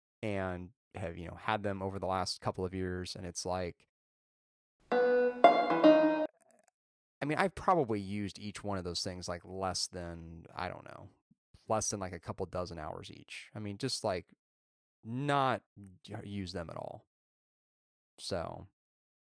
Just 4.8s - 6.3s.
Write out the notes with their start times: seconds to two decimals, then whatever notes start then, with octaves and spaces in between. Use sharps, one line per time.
4.92 B3
5.44 F5
5.70 E3
5.84 D#4